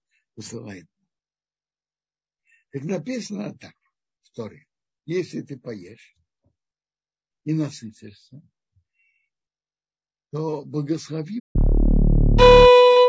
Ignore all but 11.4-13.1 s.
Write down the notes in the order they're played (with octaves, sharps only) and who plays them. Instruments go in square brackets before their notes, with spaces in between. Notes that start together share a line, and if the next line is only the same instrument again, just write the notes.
[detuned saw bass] D1
[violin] B4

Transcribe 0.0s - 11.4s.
посылает. Так написано так в Торе. Если ты поешь и насытишься, то благослови